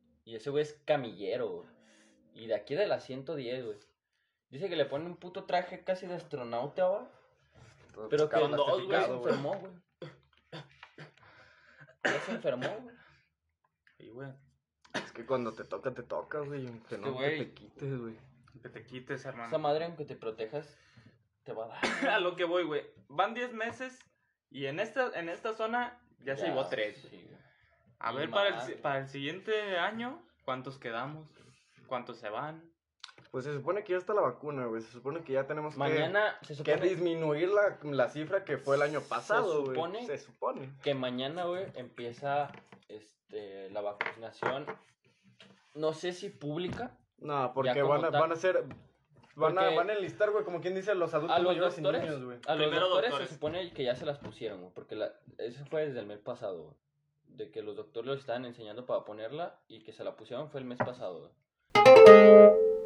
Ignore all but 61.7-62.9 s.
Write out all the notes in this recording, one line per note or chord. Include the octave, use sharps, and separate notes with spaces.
G#4
C4
A4
G#3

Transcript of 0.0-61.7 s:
y ese güey es camillero, güey. Y de aquí de la 110, güey. Dice que le ponen un puto traje casi de astronauta, güey. Todo Pero que todo dos, güey, se enfermó, güey. Ya se enfermó, güey. Y, güey, Es que cuando te toca, te toca, güey. Aunque no güey. te quites, güey. que te quites, hermano. Esa madre, aunque te protejas, te va a dar. a lo que voy, güey. Van 10 meses y en esta, en esta zona ya, se llevó 3. Sí, güey. A Y ver, para el, para el siguiente año, ¿cuántos quedamos? ¿Cuántos se van? Pues se supone que ya está la vacuna, güey. Se supone que ya tenemos que- Mañana se que, supone disminuir la, la cifra que fue el año pasado, güey. supone- Se supone. que mañana, güey, empieza este, la vacunación. No sé si pública. No, porque van a, van a ser. Van a, van a enlistar, güey, como quien dice, a los adultos A los mayores y doctores, niños, güey. a los Primero doctores, doctores. se supone que ya se las pusieron, güey, porque la, eso fue desde el mes pasado, güey. De que los doctores los estaban enseñando para ponerla y que se la pusieron fue el mes pasado, güey.